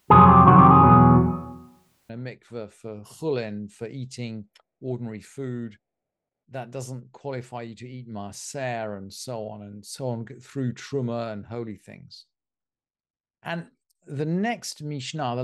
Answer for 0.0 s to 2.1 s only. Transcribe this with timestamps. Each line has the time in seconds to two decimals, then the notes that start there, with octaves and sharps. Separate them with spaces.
0.10 F2 C3 D#3 F#3 G#4
0.28 G4
0.46 F2 C3 D#3 F#3 F#4
0.58 G4
0.71 G#4
0.82 E2 B2 F#3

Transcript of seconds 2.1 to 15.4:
a mikveh for chulin, for eating ordinary food, that doesn't qualify you to eat maaser and so on and so on through truma and holy things. And the next Mishnah, the